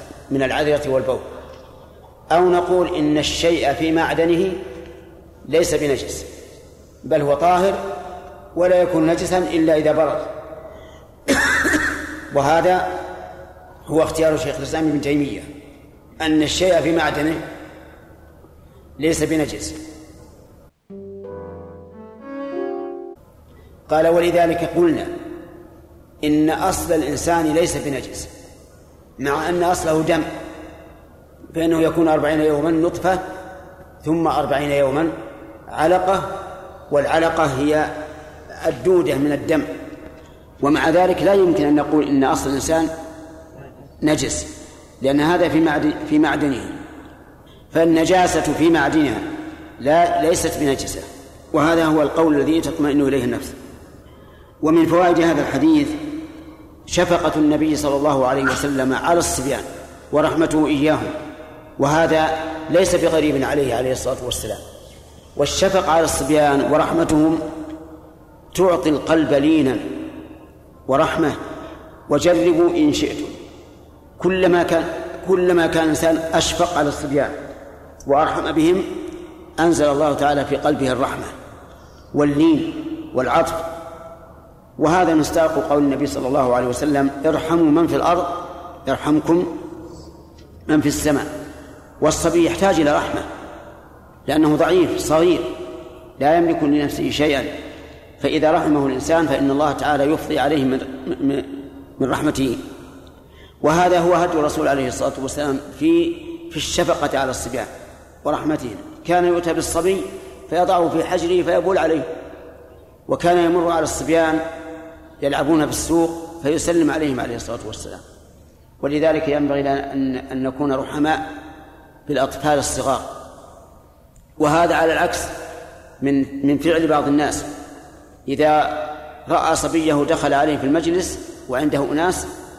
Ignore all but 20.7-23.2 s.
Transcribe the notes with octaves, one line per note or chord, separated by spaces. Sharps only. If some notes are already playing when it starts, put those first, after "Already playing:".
F#1 G3
F2 D#3 B4
A3
C#4 D#4
F4 G4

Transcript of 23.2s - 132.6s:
قال ولذلك قلنا إن أصل الإنسان ليس بنجس مع أن أصله دم فإنه يكون أربعين يوما نطفة ثم أربعين يوما علقة والعلقة هي الدودة من الدم. ومع ذلك لا يمكن أن نقول إن أصل الإنسان نجس لأن هذا في معدن في معدنه. فالنجاسة في معدنها لا ليست بنجسة وهذا هو القول الذي تطمئن إليه النفس. ومن فوائد هذا الحديث شفقة النبي صلى الله عليه وسلم على الصبيان ورحمته إياهم وهذا ليس بغريب عليه عليه الصلاة والسلام. والشفقة على الصبيان ورحمتهم تعطي القلب لينا ورحمة وجربوا إن شئتم. كلما كان كلما كان الإنسان أشفق على الصبيان وأرحم بهم أنزل الله تعالى في قلبه الرحمة واللين والعطف وهذا مصداق قول النبي صلى الله عليه وسلم ارحموا من في الأرض يرحمكم من في السماء. والصبي يحتاج إلى رحمة لأنه ضعيف صغير لا يملك لنفسه شيئا. فإذا رحمه الإنسان فإن الله تعالى يفضي عليه من من رحمته. وهذا هو هدي الرسول عليه الصلاة والسلام في في الشفقة على الصبيان ورحمتهم كان يؤتى بالصبي فيضعه في حجره فيبول عليه وكان يمر على الصبيان يلعبون في السوق فيسلم عليهم عليه الصلاة والسلام. ولذلك ينبغي أن أن نكون رحماء بالأطفال الصغار. وهذا على العكس من من فعل بعض الناس. إذا رأى صبيه دخل عليه في المجلس وعنده أناس